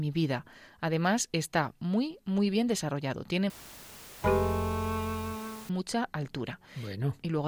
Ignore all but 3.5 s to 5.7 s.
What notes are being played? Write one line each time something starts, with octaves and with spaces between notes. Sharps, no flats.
F1 G#3 A3 G4 B4 B5